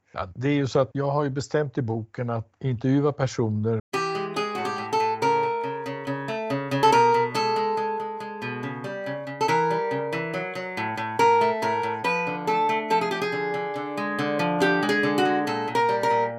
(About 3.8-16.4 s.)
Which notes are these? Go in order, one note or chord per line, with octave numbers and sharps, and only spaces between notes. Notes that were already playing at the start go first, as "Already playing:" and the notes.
E3 G4
G#3
G#3 G#4
A2 F#4
G4
A2
A4
A2
C#3 A#4
A3
C#3
C#3
C#3
A3
C#3
C#3
A4
B2 A#4
B2
G#3 A4
G#3
G#3
G#3
G#3
B2
C#3
G3
C#3
C#3
A4
E3 A#4
G3
C#3
E3
F#3
F#3
A2
A2
A2 A#4
A3
A2 A#4
A2
F3 B4
D3
A3 A4
A3
F3 A4
G#4
F3 G4
G#4
D3
D3
D3
G#3
D3
F3
D3 G4
G#3
G#4
D3
F#4
G#3
A#2 A4
A#2
A#4
G3
A#4
A#2